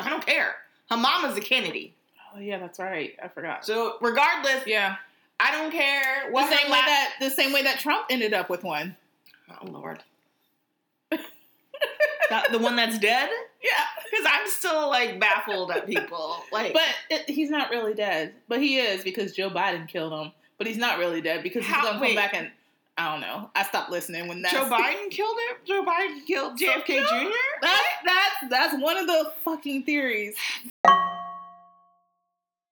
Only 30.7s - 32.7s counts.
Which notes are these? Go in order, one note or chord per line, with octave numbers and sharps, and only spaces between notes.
F5 C#6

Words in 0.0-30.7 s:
I don't care. Her mama's a Kennedy. Oh yeah, that's right. I forgot. So regardless, Yeah, I don't care What the same way la- that the same way that Trump ended up with one. Oh Lord. That- the one that's dead? Yeah, Because I'm still like baffled at people. Like, but it, he's not really dead. But he is because Joe Biden killed him. But he's not really dead because he's How- gonna come wait. back and I don't know. I stopped listening when that Joe Biden killed him. Joe Biden killed JFK No. Jr. That's that's that's one of the fucking theories.